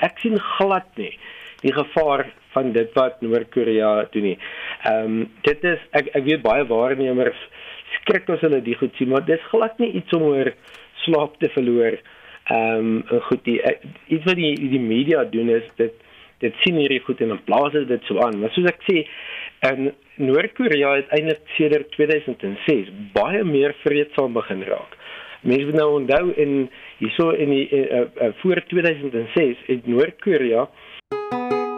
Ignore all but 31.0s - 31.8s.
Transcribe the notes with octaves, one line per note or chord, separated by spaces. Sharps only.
G#4
B3
G#4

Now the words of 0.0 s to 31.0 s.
Ek sien glad nie die gevaar van dit wat Noord-Korea doen nie. Ehm um, dit is ek ek weet baie waarnemers skrik as hulle die goed sien, maar dis glad nie iets om oor slaap te verloor. Ehm um, goed die iets wat die die media doen is dit dit sien hierdie goed en dan plaas dit so aan. Maar soos ek sê, en Noord-Korea het eintlik sedert 2006 baie meer vreedsaam begin raak mense moet nou onthou in Hierso in die uh, uh, voor 2006 het Noord-Korea